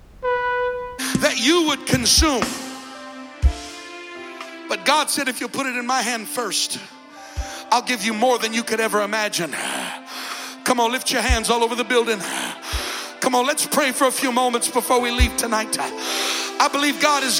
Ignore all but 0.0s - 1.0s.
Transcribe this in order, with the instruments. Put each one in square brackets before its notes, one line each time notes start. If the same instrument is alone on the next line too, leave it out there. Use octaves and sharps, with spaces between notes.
[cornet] B4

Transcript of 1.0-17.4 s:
that you would consume. But God said, if you put it in my hand first, I'll give you more than you could ever imagine. Come on, lift your hands all over the building. Come on, let's pray for a few moments before we leave tonight. I believe God is